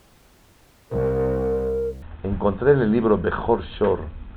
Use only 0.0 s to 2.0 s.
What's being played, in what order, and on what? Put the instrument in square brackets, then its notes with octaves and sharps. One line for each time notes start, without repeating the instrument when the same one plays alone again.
[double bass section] C2 [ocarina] A#4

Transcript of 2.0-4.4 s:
Encontré en el libro Bechor Shor